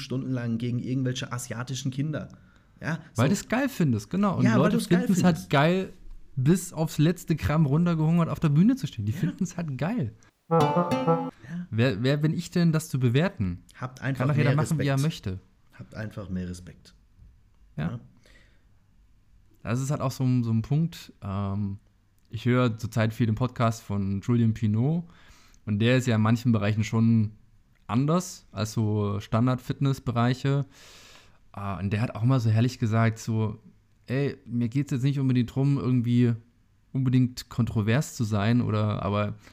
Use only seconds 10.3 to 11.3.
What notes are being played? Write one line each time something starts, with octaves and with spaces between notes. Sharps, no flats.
E3
D3 D4
F3
C4
E3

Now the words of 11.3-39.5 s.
Ja. Wer, wer bin ich denn, das zu bewerten? Habt einfach Kann doch jeder machen, Respekt. wie er möchte. Habt einfach mehr Respekt. Ja. ja. Das ist halt auch so, so ein Punkt. Ähm, ich höre zurzeit viel den Podcast von Julian Pinot und der ist ja in manchen Bereichen schon anders als so Standard-Fitness-Bereiche. Äh, und der hat auch mal so herrlich gesagt, so, ey, mir geht es jetzt nicht unbedingt darum, irgendwie unbedingt kontrovers zu sein, oder, aber